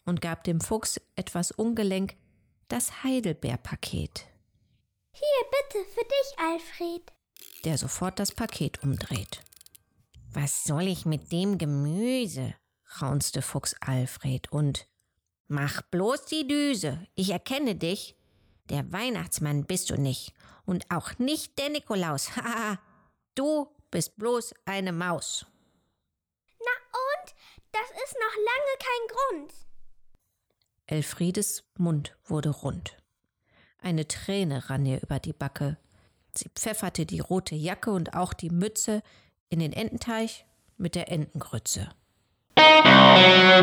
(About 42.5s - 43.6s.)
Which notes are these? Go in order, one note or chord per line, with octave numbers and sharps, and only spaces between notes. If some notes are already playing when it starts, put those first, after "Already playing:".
D#4
C2
F#3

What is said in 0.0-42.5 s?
und gab dem Fuchs etwas ungelenk das Heidelbeerpaket. Hier, bitte, für dich, Alfred. Der sofort das Paket umdreht. Was soll ich mit dem Gemüse? raunzte Fuchs Alfred und Mach bloß die Düse, ich erkenne dich. Der Weihnachtsmann bist du nicht und auch nicht der Nikolaus. Haha, du bist bloß eine Maus. Das ist noch lange kein Grund. Elfriedes Mund wurde rund. Eine Träne rann ihr über die Backe. Sie pfefferte die rote Jacke und auch die Mütze in den Ententeich mit der Entengrütze.